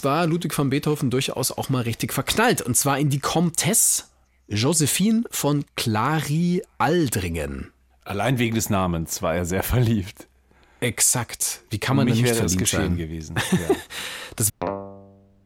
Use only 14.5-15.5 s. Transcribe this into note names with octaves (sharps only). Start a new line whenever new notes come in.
F2
G2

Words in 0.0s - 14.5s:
war Ludwig van Beethoven durchaus auch mal richtig verknallt. Und zwar in die Comtesse Josephine von Clary-Aldringen. Allein wegen des Namens war er sehr verliebt. Exakt. Wie kann man Mich nicht wäre das geschehen sein? gewesen. Ja. Das